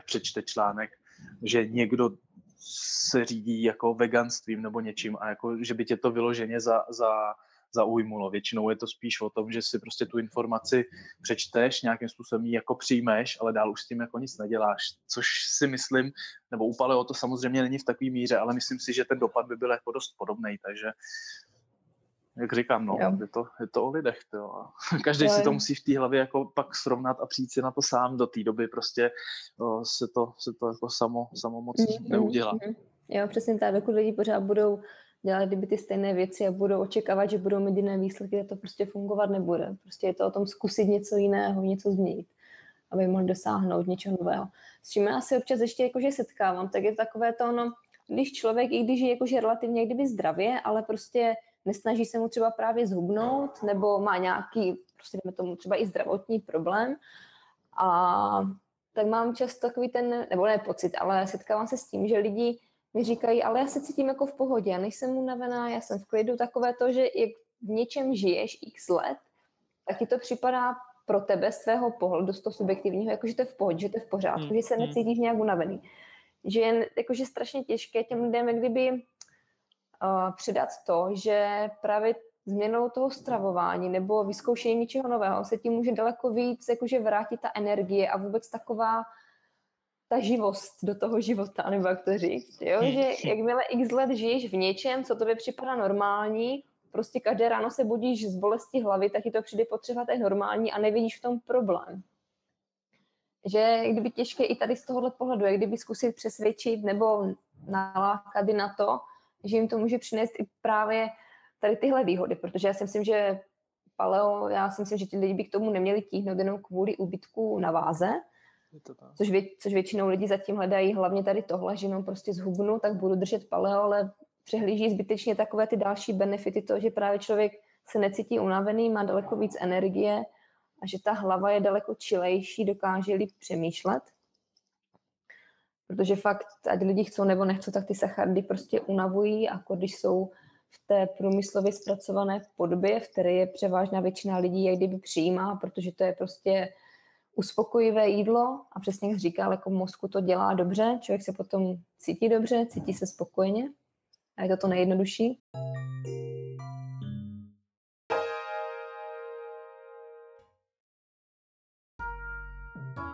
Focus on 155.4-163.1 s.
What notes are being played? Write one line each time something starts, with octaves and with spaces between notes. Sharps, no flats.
C3 A#4 E5 G#5
D6 A#6
F4 G4 A#4
F5 B5 D6
G2 G#3
A#4 C5 D#5 G#5
F#1 A#4
C3
E2 C#4 E4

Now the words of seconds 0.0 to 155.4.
přečte článek, že někdo se řídí jako veganstvím nebo něčím a jako, že by tě to vyloženě za, za, zaujmulo. Většinou je to spíš o tom, že si prostě tu informaci přečteš, nějakým způsobem ji jako přijmeš, ale dál už s tím jako nic neděláš. Což si myslím, nebo u o to samozřejmě není v takové míře, ale myslím si, že ten dopad by byl jako dost podobný, takže jak říkám, no, je to, je to o lidech, to. Každý si to musí v té hlavě jako pak srovnat a přijít si na to sám do té doby, prostě o, se, to, se to jako samo, samo moc mm-hmm. neudělá. Mm-hmm. Jo, přesně tak, dokud lidi pořád budou dělat kdyby ty stejné věci a budou očekávat, že budou mít jiné výsledky, to prostě fungovat nebude. Prostě je to o tom zkusit něco jiného, něco změnit, aby mohli dosáhnout něčeho nového. S čím já se občas ještě jakože setkávám, tak je takové to ono, když člověk, i když je jakože relativně kdyby zdravě, ale prostě nesnaží se mu třeba právě zhubnout, nebo má nějaký, prostě tomu třeba i zdravotní problém. A tak mám často takový ten, nebo ne pocit, ale setkávám se s tím, že lidi mi říkají, ale já se cítím jako v pohodě, já nejsem unavená, já jsem v klidu, takové to, že jak v něčem žiješ x let, tak ti to připadá pro tebe z tvého pohledu, z toho subjektivního, jako že to je v pohodě, že to je v pořádku, hmm. že se hmm. necítíš nějak unavený. Že je jakože strašně těžké těm lidem, jak kdyby přidat to, že právě změnou toho stravování nebo vyzkoušení něčeho nového se tím může daleko víc jakože vrátit ta energie a vůbec taková ta živost do toho života, nebo jak to říct, jo? Hmm. že jakmile x let žiješ v něčem, co tobě připadá normální, prostě každé ráno se budíš z bolesti hlavy, tak ti to přijde potřeba, to je normální a nevidíš v tom problém. Že kdyby těžké i tady z tohohle pohledu, jak kdyby zkusit přesvědčit nebo nalákat na to, že jim to může přinést i právě tady tyhle výhody, protože já si myslím, že paleo, já si myslím, že ti lidi by k tomu neměli tíhnout jenom kvůli úbytku na váze, což, vě, což většinou lidi zatím hledají hlavně tady tohle, že jenom prostě zhubnu, tak budu držet paleo, ale přehlíží zbytečně takové ty další benefity, to, že právě člověk se necítí unavený, má daleko víc energie a že ta hlava je daleko čilejší, dokáže líp přemýšlet. Protože fakt, ať lidi chcou nebo nechcou, tak ty sacharidy prostě unavují a když jsou v té průmyslově zpracované podobě, v které je převážná většina lidí, jak kdyby přijímá, protože to je prostě uspokojivé jídlo a přesně jak říkal, jako mozku to dělá dobře, člověk se potom cítí dobře, cítí se spokojeně a je to to nejjednodušší,